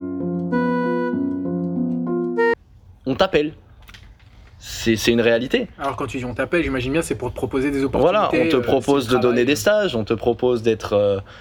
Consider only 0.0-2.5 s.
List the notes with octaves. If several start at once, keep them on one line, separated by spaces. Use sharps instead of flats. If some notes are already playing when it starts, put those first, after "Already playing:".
Already playing: F#2 F4
F3
B3 B4
F4
F#2
F3
B3
F4
A#4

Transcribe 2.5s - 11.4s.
On t'appelle. C'est, une réalité. Alors quand tu dis on t'appelle, j'imagine bien c'est pour te proposer des opportunités. Voilà, on te euh, propose de donner des stages, on te propose d'être euh,